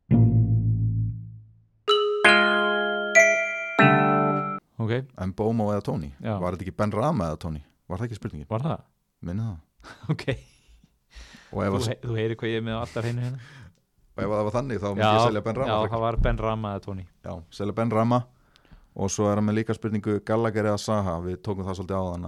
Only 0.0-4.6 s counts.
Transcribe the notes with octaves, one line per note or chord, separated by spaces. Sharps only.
A1 A#2 A#3
G#4 E6 F#7
G#3 F4 F6 G#6 G7
E5 B6 C7 D7
D3 G3 A3 E6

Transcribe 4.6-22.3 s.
Ok, Mbomo eða Tony, Já. var þetta ekki Ben Rama eða Tony var það ekki spurningin, var það? minni það. Ok, og ef, þú, he þú heyri hvað ég er með alltaf hreinu hérna. Og ef að það var þannig þá myndi ég selja Ben já, Rama frekar. það var Ben Rama eða Tóni. Já, selja Ben Rama og svo er hann með líka spurningu Gallagher eða Saha, við tókum það svolítið áðan